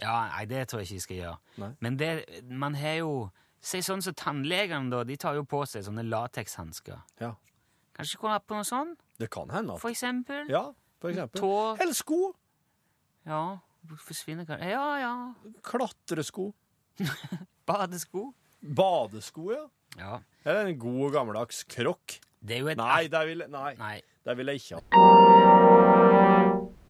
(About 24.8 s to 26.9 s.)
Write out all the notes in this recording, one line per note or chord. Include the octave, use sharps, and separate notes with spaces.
E3 F#3 G3 A#3 C4 A#4 A#5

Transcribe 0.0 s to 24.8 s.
Ja, nei, det tror jeg ikke jeg skal gjøre. Nei. Men det, man har jo Se sånn som tannlegene, da. De tar jo på seg sånne latekshansker. Ja. Kanskje kunne hatt på noe sånn, Det kan hende at for eksempel? Ja, for eksempel. Tå- Eller sko. Ja, forsvinner kanskje Ja, ja. Klatresko. Badesko. Badesko, ja. Ja. Eller en god gammeldags krokk. Det er jo et Nei, det vil, nei, Nei, det vil jeg ikke ha.